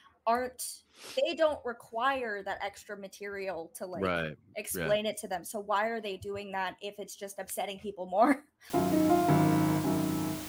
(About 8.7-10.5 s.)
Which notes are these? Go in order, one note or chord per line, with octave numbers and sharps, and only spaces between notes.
G#1 F#2 D#3 F#3 F4
D#4
F4
G#1 F#2 D#3 F#3
G#1 F#2 D#3 F#3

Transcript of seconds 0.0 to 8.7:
aren't. They don't require that extra material to like right explain it to them. So why are they doing that if it's just upsetting people more?